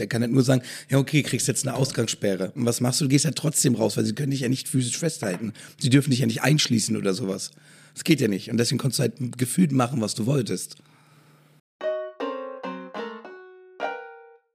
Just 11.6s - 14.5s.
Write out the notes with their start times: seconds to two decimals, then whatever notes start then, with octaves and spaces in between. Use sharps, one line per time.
11.81 F#4 D#5
12.20 C4 C#4 A4 A#4 C5
12.63 F#3 C4 C5
12.94 G#3 A3 E4 A4 A#4
13.25 F#4
13.80 A#4 B4 F5 G5